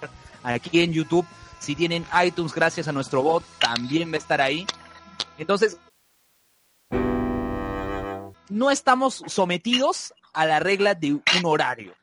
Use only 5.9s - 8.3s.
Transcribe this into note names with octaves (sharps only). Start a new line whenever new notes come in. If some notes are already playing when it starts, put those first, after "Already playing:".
D1 G#1 G2 C3 B3 E4 F#4 G4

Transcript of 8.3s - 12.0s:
no estamos sometidos a la regla de un horario.